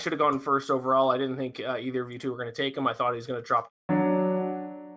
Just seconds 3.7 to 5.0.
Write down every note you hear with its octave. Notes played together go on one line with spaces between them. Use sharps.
F#3 D4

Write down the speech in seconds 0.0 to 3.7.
should have gone first overall. I didn't think uh, either of you two were going to take him. I thought he was going to drop